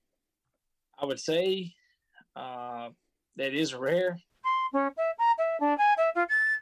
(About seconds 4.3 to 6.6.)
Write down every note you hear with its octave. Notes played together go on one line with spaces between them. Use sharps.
C6
C#4
E5
A#5
E5
D4
G#5
E5
F4
A6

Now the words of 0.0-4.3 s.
I would say uh, that is rare.